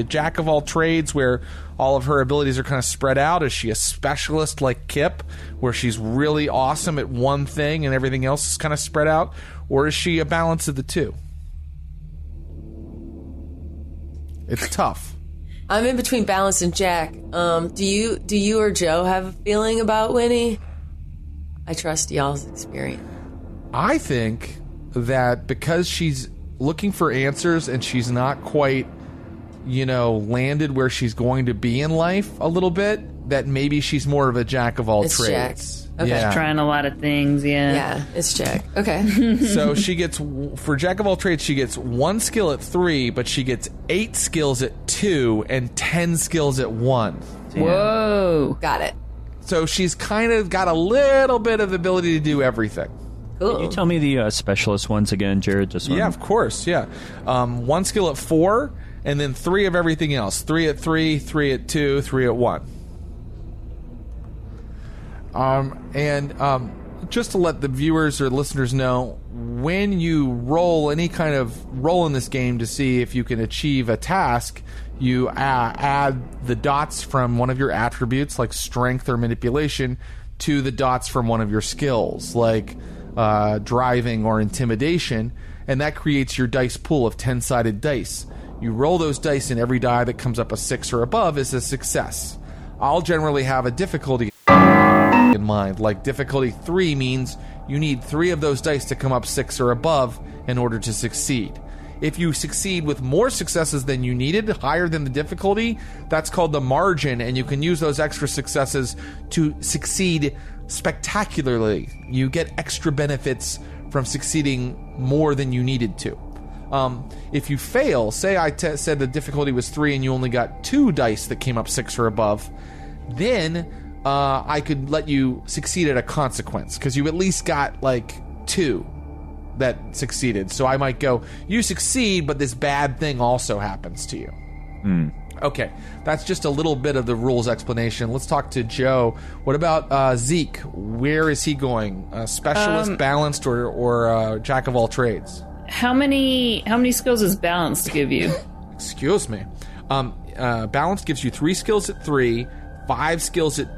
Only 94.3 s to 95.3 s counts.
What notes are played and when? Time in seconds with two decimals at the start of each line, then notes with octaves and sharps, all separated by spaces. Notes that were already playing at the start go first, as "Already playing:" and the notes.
94.48 G#1 F#2 C#4 G5 D6 B6
95.11 B3 A#5 E7